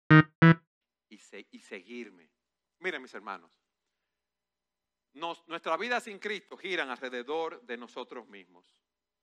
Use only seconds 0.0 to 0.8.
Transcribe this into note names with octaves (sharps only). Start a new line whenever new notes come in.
D#3
E3